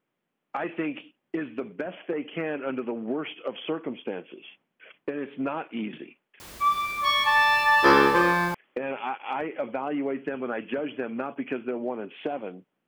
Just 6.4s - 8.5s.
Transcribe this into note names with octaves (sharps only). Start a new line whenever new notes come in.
D6
D5 C#6
A5
C#2
F3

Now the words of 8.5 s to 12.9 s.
And I, I evaluate them and I judge them not because they're one and seven,